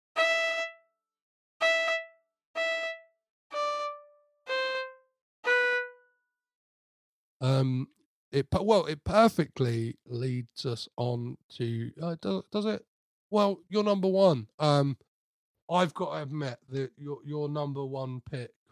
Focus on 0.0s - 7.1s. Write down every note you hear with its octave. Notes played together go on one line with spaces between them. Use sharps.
E5
E5
E5
D5
C5
B4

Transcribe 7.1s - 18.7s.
um, it well it perfectly leads us on to uh, does, does it? Well, you're number one. Um, I've got to admit that your your number one pick